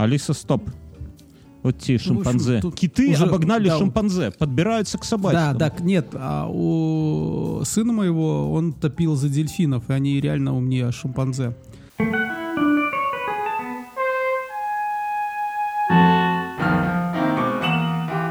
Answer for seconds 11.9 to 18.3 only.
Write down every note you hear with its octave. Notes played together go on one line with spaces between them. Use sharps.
A3
F#5
E4
D4
D5
C#5
B4
G#4
A5
B3
C5
G#5
F2 A3 F#4 A5
F#1 C#2 D#3 F3 B3 F6
F3
D#3 A#3 C4 D#4 E4
B2 G#3 C5 C#6 D6
E2 A#3 F#5 D#6 E7 F#7
E3 F4 G4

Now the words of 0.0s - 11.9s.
Алиса, стоп. Вот те Ну, в общем, шимпанзе. тут Киты уже- обогнали да, шимпанзе, подбираются к Да, собачкам. так, нет, а у сына моего он топил за дельфинов, и они реально умнее шимпанзе.